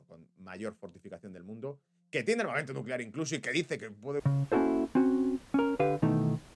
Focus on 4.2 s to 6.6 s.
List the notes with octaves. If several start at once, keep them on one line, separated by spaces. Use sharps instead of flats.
C#3
A#3 C#4 E4 F#4 A4 C5
C4 C#4 F#4
C#4 A#4
D3 G4 B4 F5
B2 D#3 E3 A3 D#4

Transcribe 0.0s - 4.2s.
con mayor fortificación del mundo, que tiene armamento nuclear incluso y que dice que puede